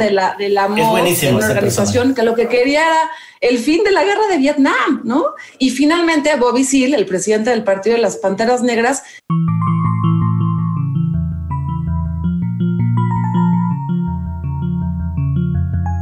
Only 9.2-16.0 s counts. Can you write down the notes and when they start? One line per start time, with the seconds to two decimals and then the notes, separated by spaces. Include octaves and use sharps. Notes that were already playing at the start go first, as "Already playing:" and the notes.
9.30 E3 C#6
9.48 A2 D6
9.62 C6
9.67 E3 C#6
9.85 A2 C6
10.04 E3
10.22 A2
10.41 E3
10.58 A2
10.77 C#3
10.95 E3
11.14 E2
11.32 E2
11.50 C#3 B5
11.68 E3
11.87 E2
12.05 E2
12.24 F3
12.42 A#2
12.60 F3
12.79 A#2
12.97 F3 B5
13.11 A#5
13.16 A#2
13.24 A5
13.34 F3 A#5
13.53 A#2
13.71 C#3
13.89 F3
14.07 E2
14.26 E2
14.44 C#3
14.62 F3
14.82 E2
15.00 E2
15.17 C#3
15.36 F3
15.55 F2
15.73 F2
15.86 G#5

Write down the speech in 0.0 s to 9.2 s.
de la, de la MOD, de una organización que lo que quería era el fin de la guerra de Vietnam, ¿no? Y finalmente Bobby Seale, el presidente del Partido de las Panteras Negras,